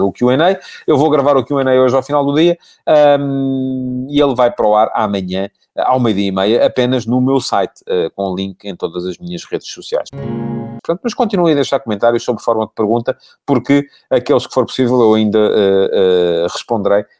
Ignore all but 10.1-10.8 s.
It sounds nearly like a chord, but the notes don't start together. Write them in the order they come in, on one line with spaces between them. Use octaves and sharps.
C#3 G#3 A#2